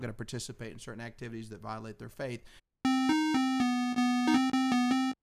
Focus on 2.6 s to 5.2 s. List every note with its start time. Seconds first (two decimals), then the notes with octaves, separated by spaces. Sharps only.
2.85 C4
3.09 D#4
3.34 C4
3.60 B3
3.97 B3
4.27 D#4
4.34 C4
4.53 C4
4.72 B3
4.91 C4